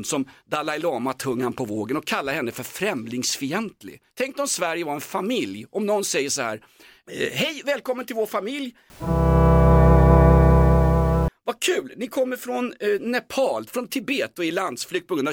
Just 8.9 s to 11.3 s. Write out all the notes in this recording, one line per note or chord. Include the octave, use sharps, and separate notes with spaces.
C2 E3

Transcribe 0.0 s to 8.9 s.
som Dalai Lama tungan på vågen och kallar henne för främlingsfientlig. Tänk om Sverige var en familj, om någon säger så här, eh, hej välkommen till vår familj,